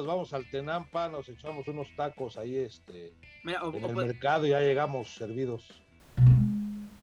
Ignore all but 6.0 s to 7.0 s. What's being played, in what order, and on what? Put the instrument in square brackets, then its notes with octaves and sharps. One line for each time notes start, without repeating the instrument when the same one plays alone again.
[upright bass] B2
C4
G#3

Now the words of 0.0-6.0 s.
vamos al Tenampa, nos echamos unos tacos ahí este, en el mercado y ya llegamos servidos.